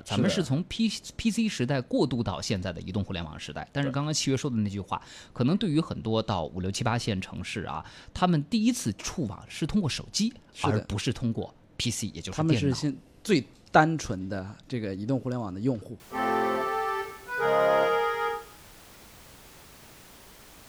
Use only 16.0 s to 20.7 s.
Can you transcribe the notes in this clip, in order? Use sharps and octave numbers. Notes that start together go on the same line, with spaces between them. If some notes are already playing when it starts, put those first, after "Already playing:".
A2 F3 A3 C4 G4 A4
B4
C#3 F3 G#3 G#4 A#4